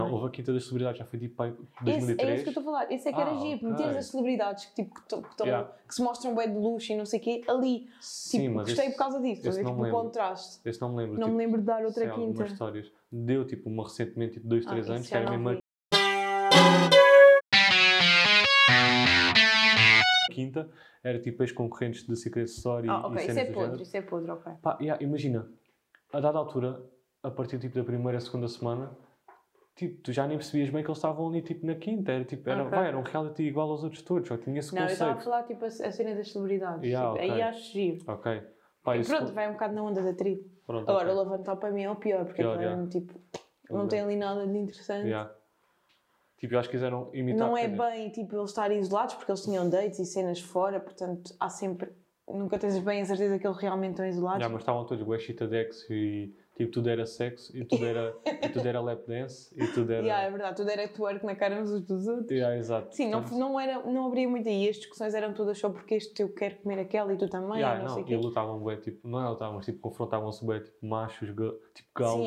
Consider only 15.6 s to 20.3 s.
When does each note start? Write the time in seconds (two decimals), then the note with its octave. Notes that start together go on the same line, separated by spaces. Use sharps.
15.92 G3 G4
16.51 E3 C4 B4
16.92 B4 C#5
17.54 G3
17.72 F#3
18.00 F3
18.26 G#3
18.45 C#5
18.68 B2
19.07 F2
19.36 A3
19.78 A2
20.02 F#5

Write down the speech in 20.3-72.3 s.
quinta, era tipo ex-concorrentes de Secret Story Ah, e ok, isso é podre, isso é podre, ok. Pá, yeah, imagina, a dada altura, a partir tipo, da primeira, segunda semana, tipo, tu já nem percebias bem que eles estavam ali tipo na quinta, era tipo, era, Ok. vai, era um reality igual aos outros todos, só tinha esse Não, eu estava a conceito. falar tipo a, a cena das celebridades. Yeah, tipo, ok. Aí acho giro. Ok. Pá, E pronto, vai um bocado na onda da tribo. pronto, Agora, ok. o levantar para mim é o pior, porque Pior, é yeah. tipo. Não tem ali nada de interessante. Yeah. Tipo, eu acho que quiseram imitar. Não é bem tipo eles estarem isolados porque eles tinham dates e cenas fora, portanto há sempre. Nunca tens bem a certeza que eles realmente estão isolados. Já, mas estavam todos bué Dex e tipo, tudo era sexo e tudo era, e tudo era lap dance e tudo era. Yeah, é verdade, tudo era twerk na cara uns dos outros. Yeah, exato. Sim, não, não, era, não abria muito aí. As discussões eram todas só porque este eu quero comer aquela e tu também, yeah, não, não, sei o e quê. lutavam bué, tipo, não é lutavam, mas tipo, confrontavam-se bué, tipo, machos, tipo, galos.